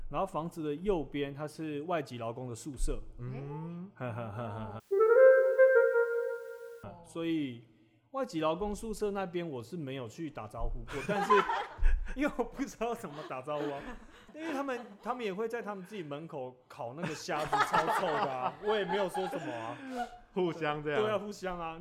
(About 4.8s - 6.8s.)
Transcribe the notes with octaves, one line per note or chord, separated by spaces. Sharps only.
G4
A4
A#4
C5
C5
A#4
A#4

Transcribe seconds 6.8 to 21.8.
哦。所以外籍劳工宿舍那边我是没有去打招呼过， 但是因为我不知道怎么打招呼啊，因为他们他们也会在他们自己门口烤那个虾子，超臭的啊，我也没有说什么啊。互相这样，对啊，互相啊。